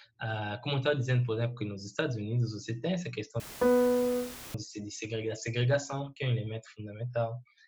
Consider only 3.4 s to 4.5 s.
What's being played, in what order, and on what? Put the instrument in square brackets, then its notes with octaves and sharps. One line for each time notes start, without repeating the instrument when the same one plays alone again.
[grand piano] B3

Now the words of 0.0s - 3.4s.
Ah, como eu estava dizendo, por exemplo, que nos Estados Unidos você tem essa questão